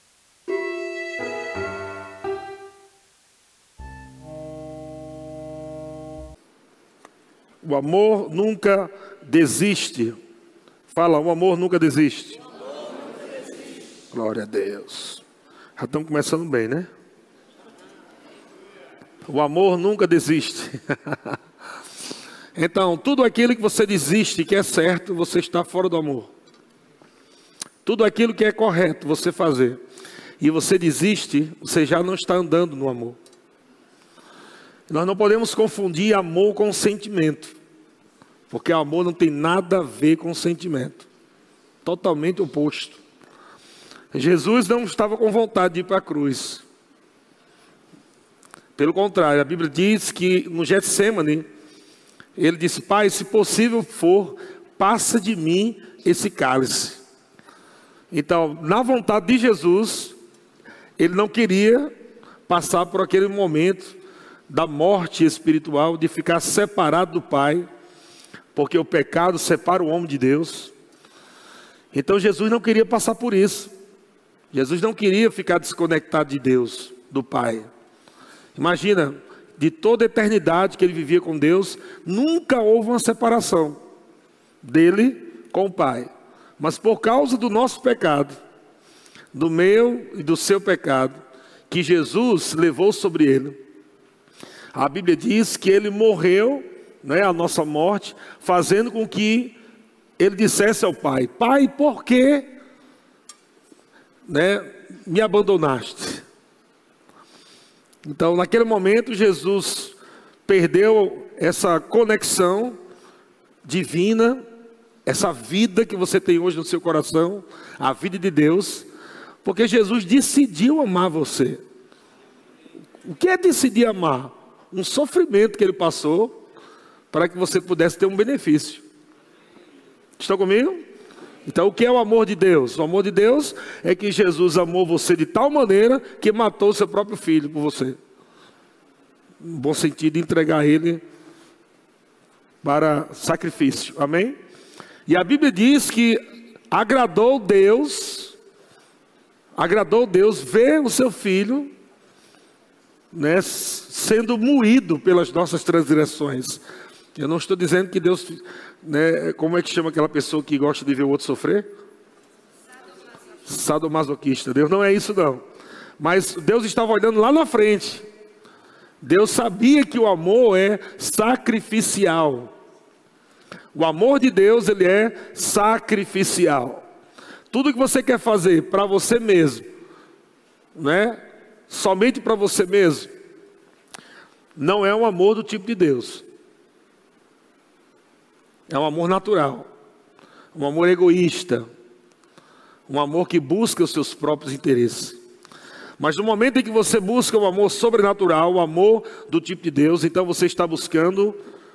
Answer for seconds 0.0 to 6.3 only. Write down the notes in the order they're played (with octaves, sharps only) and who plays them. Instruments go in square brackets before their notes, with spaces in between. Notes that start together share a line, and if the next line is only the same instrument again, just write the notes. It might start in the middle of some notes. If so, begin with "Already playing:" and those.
[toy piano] F4 G4 [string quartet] E5
[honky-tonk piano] B3 G#4 A#4
G2
G4
[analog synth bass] C2 [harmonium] A5
[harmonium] D#3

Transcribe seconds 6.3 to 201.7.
O amor nunca desiste. Fala, o amor nunca desiste. Glória a Deus. Já estamos começando bem, né? O amor nunca desiste. então, tudo aquilo que você desiste que é certo, você está fora do amor. Tudo aquilo que é correto você fazer e você desiste, você já não está andando no amor. Nós não podemos confundir amor com sentimento. Porque amor não tem nada a ver com sentimento. Totalmente oposto. Jesus não estava com vontade de ir para a cruz. Pelo contrário, a Bíblia diz que no Getsemane, ele disse: Pai, se possível for, passa de mim esse cálice. Então, na vontade de Jesus, ele não queria passar por aquele momento da morte espiritual, de ficar separado do Pai porque o pecado separa o homem de Deus. Então Jesus não queria passar por isso. Jesus não queria ficar desconectado de Deus, do Pai. Imagina, de toda a eternidade que ele vivia com Deus, nunca houve uma separação dele com o Pai. Mas por causa do nosso pecado, do meu e do seu pecado, que Jesus levou sobre ele, a Bíblia diz que ele morreu né, a nossa morte, fazendo com que ele dissesse ao pai: Pai, por que né, me abandonaste? Então, naquele momento, Jesus perdeu essa conexão divina, essa vida que você tem hoje no seu coração, a vida de Deus, porque Jesus decidiu amar você. O que é decidir amar? Um sofrimento que ele passou, para que você pudesse ter um benefício. Estão comigo? Então, o que é o amor de Deus? O amor de Deus é que Jesus amou você de tal maneira que matou seu próprio filho por você. No bom sentido, entregar ele para sacrifício. Amém? E a Bíblia diz que agradou Deus, agradou Deus ver o seu filho né, sendo moído pelas nossas transgressões. Eu não estou dizendo que Deus, né, como é que chama aquela pessoa que gosta de ver o outro sofrer? Sadomasoquista. Deus não é isso não. Mas Deus estava olhando lá na frente. Deus sabia que o amor é sacrificial. O amor de Deus, ele é sacrificial. Tudo que você quer fazer para você mesmo, né? Somente para você mesmo, não é um amor do tipo de Deus. É um amor natural. um amor egoísta, um amor que busca os seus próprios interesses. Mas no momento em que você busca um amor sobrenatural, o um amor do tipo de Deus, então você está buscando